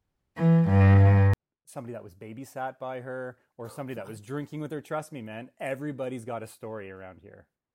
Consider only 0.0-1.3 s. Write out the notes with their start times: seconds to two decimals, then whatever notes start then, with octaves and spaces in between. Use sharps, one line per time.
0.38 E3
0.68 G2